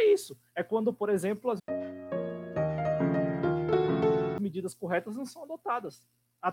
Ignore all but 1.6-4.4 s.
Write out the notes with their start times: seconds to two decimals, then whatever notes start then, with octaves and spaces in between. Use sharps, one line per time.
1.68 F#2 D#5
2.12 F3 A#3 C#5
2.56 D#2 D#5
2.78 F5
2.85 D#5
3.00 C#3 F3 A3
3.14 D#5
3.43 D#2 F4
3.69 A4
3.73 F#4
3.87 C#3 F3 A3
4.02 A4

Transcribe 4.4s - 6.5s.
medidas corretas não são adotadas a